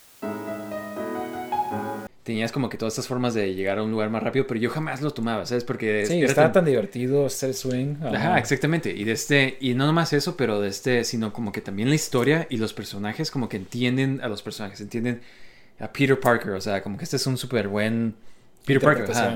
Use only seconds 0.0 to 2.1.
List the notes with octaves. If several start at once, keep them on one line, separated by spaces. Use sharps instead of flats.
A2 G#3 D#4 E5
E5
D#5
B2 A3 E4 D#5
F#5
F#5
G#5
A2 G#3 C#4